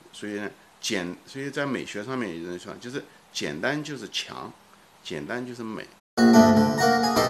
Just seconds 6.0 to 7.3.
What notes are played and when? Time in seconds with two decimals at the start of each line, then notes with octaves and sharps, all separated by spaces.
6.18 A#1 F#4
6.33 D2 G2 A3 D4
6.57 D3
6.78 A#3 F#4 A#5
7.03 G#4
7.16 B2 D#4 G4 A4 C6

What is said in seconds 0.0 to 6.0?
所以呢，简，所以在美学上面有人说，就是简单就是强，简单就是美。